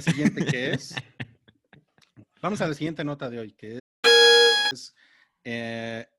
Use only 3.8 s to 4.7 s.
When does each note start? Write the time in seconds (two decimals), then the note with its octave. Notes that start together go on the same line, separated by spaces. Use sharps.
4.04 A#4 G#5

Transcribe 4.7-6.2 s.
es eh,